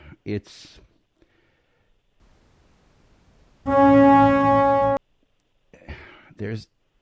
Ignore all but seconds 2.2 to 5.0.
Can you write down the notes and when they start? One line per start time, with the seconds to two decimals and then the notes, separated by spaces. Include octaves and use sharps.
3.69 C#4